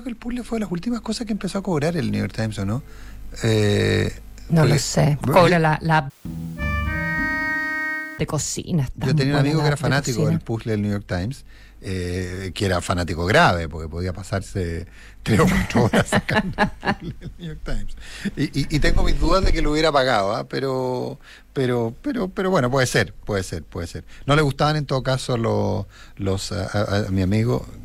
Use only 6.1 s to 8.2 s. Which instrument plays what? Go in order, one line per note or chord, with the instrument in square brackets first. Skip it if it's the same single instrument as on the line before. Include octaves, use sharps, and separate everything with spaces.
[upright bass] E2
[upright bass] D2 G2 [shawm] D5
[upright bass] E3 [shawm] D#4
[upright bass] C#4 D4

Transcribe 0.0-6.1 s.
que el puzzle fue de las últimas cosas que empezó a cobrar el New York Times, ¿o no? Eh, No porque- lo sé. Cobra la, la app